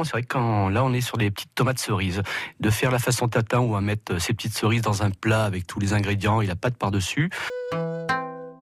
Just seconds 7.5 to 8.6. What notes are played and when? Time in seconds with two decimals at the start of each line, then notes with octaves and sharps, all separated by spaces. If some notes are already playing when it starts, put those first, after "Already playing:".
Already playing: B4
7.72 E3
8.09 C4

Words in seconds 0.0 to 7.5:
C'est vrai que quand là, on est sur des petites tomates cerises, de faire la façon tatin où on va mettre ces petites cerises dans un plat avec tous les ingrédients et la pâte par dessus,